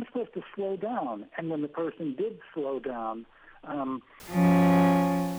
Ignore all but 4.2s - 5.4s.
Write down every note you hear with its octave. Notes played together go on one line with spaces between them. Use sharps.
F3 C#4